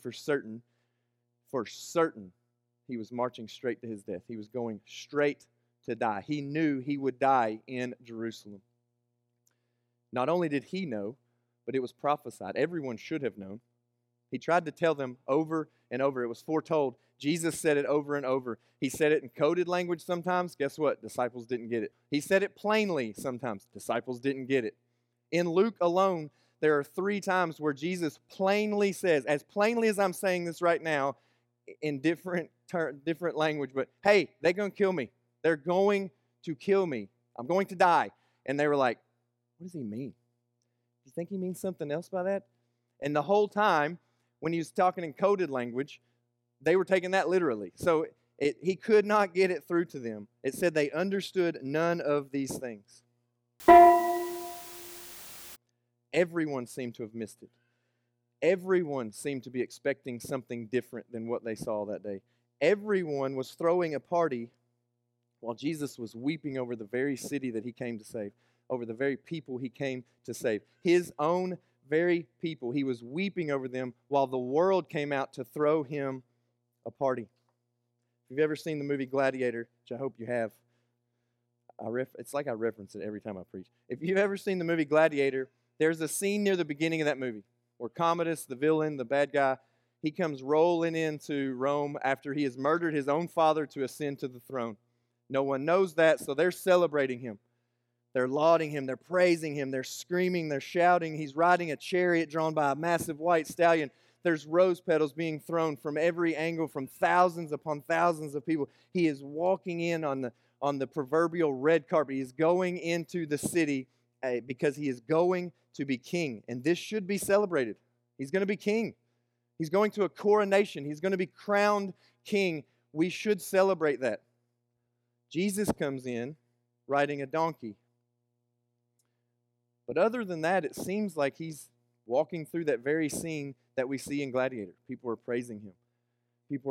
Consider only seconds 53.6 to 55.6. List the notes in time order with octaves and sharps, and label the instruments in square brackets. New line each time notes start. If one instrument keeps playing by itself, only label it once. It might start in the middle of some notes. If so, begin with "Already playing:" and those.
[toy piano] F4 F5 B5